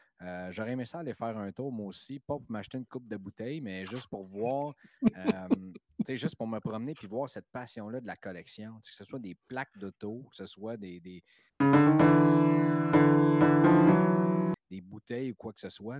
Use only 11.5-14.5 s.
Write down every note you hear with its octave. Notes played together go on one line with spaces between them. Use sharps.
C#3
D3
D#3
D3 E3
D3 E3
D3 E3
D#3 F3
E3 F#3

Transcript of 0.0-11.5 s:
Euh, j'aurais aimé ça aller faire un tour, moi aussi. Pas pour m'acheter une coupe de bouteilles, mais juste pour voir, euh, juste pour me promener puis voir cette passion-là de la collection. Que ce soit des plaques d'auto, que ce soit des